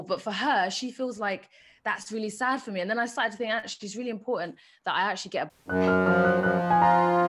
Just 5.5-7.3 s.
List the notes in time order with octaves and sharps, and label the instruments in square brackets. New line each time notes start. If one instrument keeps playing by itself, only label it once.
[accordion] F#2 [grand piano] F#6
[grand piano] F6
[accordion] F3 [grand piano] F6
[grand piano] F#6
[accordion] F3 [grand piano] F#6
[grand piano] G#5
[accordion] F4 [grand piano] A#5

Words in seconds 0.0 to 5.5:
But for her, she feels like that's really sad for me. And then I started to think actually it's really important that I actually get a